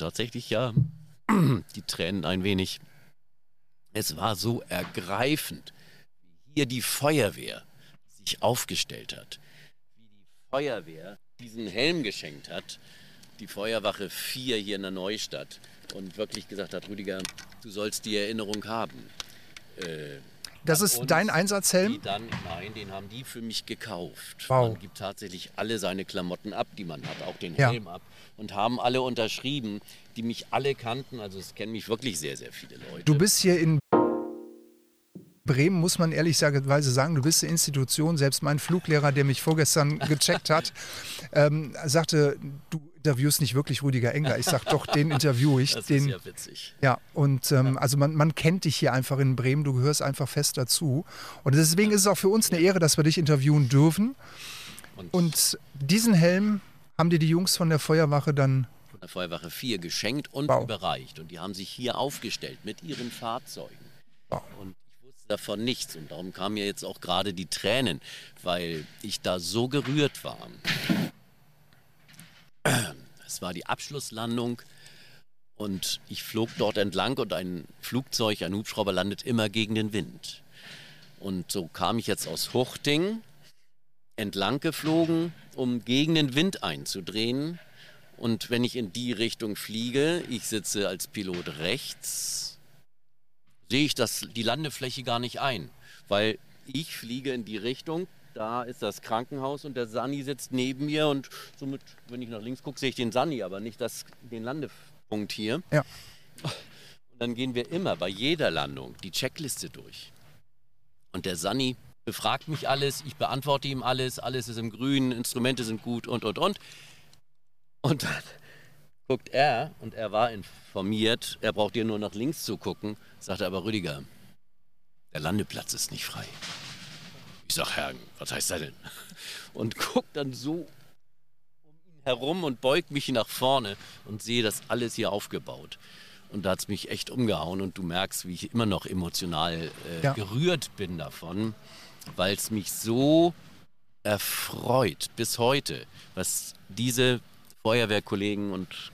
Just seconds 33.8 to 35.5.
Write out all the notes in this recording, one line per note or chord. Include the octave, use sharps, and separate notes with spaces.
A#3 C4 D#4 F4 G#4 A#4